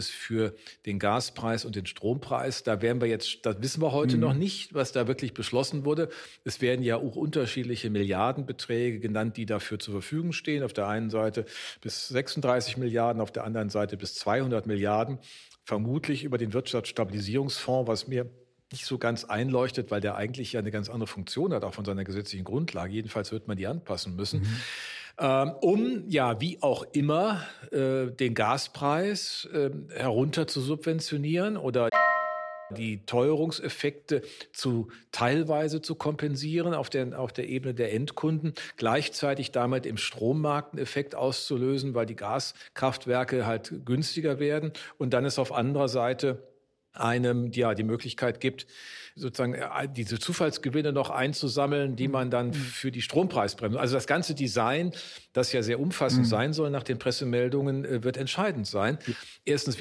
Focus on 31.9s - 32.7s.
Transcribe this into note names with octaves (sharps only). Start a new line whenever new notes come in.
D#5 F5 C6 E6 A#6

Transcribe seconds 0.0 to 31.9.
es für den Gaspreis und den Strompreis? Da werden wir jetzt, das wissen wir heute mhm. noch nicht, was da wirklich beschlossen wurde. Es werden ja auch unterschiedliche Milliardenbeträge genannt, die dafür zur Verfügung stehen. Auf der einen Seite bis 36 Milliarden, auf der anderen Seite Seite bis 200 Milliarden, vermutlich über den Wirtschaftsstabilisierungsfonds, was mir nicht so ganz einleuchtet, weil der eigentlich ja eine ganz andere Funktion hat, auch von seiner gesetzlichen Grundlage. Jedenfalls wird man die anpassen müssen. Mhm. Ähm, um, ja, wie auch immer, äh, den Gaspreis äh, herunter zu subventionieren oder